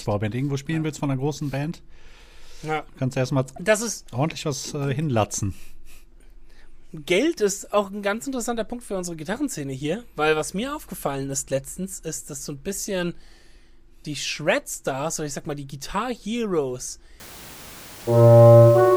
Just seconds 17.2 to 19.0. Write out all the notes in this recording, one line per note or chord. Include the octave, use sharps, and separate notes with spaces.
A#2
F#4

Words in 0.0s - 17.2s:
Vorband irgendwo spielen willst von einer großen Band. Ja. Kannst du erstmal Das ist, ordentlich was äh, hinlatzen. Geld ist auch ein ganz interessanter Punkt für unsere Gitarrenszene hier, weil was mir aufgefallen ist letztens, ist, dass so ein bisschen die Shred-Stars oder ich sag mal die Guitar Heroes,